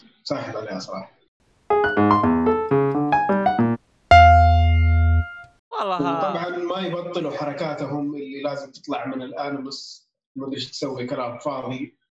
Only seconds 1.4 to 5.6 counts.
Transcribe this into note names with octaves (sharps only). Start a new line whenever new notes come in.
G#4
F#6
G#2
C6
E2
A4
C#3
D3
G#5
G3
F#5
A#2
E2 F5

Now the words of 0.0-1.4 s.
ساحب عليها صراحة.